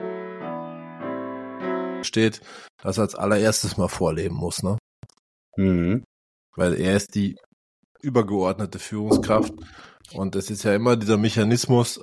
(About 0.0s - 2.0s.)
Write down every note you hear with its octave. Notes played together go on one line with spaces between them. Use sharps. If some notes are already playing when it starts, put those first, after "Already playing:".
Already playing: F#3 A3 E4
E3 B3 D4
A2 G3 C4 E4
F#3 C4 E4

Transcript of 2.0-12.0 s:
steht, das als allererstes mal vorleben muss, ne? Mhm. Weil er ist die übergeordnete Führungskraft und es ist ja immer dieser Mechanismus,